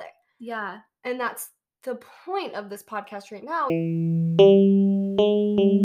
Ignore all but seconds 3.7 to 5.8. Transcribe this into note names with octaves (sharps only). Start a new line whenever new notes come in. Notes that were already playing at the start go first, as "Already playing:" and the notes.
Already playing: E3
G3
G#3
G3